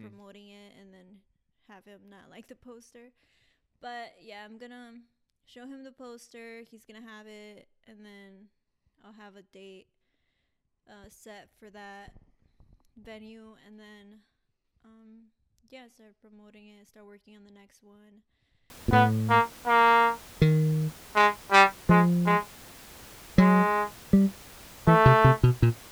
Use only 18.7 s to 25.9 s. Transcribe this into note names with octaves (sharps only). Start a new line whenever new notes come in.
A#2
A2 B3
A#3
A#3
D#3
G#3
G3
F3 G#3
G#3
F#3 G#3
G3
E3 A3
C3
C3
B2
A#2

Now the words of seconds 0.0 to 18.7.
promoting it and then have him not like the poster. But yeah, I'm gonna show him the poster. He's gonna have it, and then I'll have a date uh, set for that venue, and then um, yeah, start promoting it. Start working on the next one.